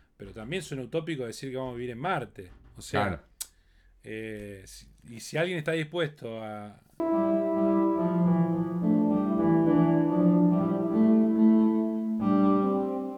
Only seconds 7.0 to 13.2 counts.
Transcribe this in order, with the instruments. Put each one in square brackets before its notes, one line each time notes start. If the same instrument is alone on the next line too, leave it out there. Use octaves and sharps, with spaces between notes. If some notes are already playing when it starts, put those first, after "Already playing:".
Already playing: [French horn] E4
[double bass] G3
G3
F3
E3
F3
[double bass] A3 [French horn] D4
[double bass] G3
[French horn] E4
[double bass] E3
[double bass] E3 [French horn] D4
[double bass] F3 [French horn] D4
[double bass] G3 [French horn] E4
[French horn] E4
[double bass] A3
[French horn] E4
[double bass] A3
[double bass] G3 [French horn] D4
[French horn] C4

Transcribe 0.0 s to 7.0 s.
pero también suena utópico decir que vamos a vivir en Marte, o sea, eh, y si alguien está dispuesto a,